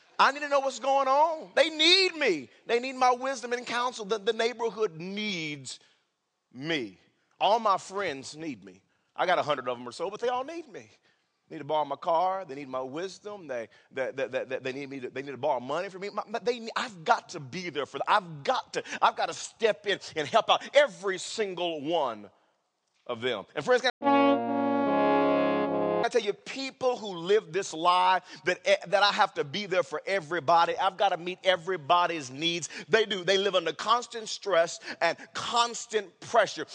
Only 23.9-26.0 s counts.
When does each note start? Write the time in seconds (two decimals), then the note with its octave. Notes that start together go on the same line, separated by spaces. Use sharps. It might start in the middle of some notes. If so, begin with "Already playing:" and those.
24.03 A#2 A#3 C#4
24.44 C#4
24.85 G#2 F3 G#3
25.67 G#2 F3 G#3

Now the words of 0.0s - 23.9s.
I need to know what's going on. They need me. They need my wisdom and counsel. The, the neighborhood needs me. All my friends need me. I got a hundred of them or so, but they all need me need to borrow my car. They need my wisdom. They, they, they, they, they need me to, they need to borrow money from me. They, I've got to be there for them. I've got to, I've got to step in and help out every single one of them. And friends, can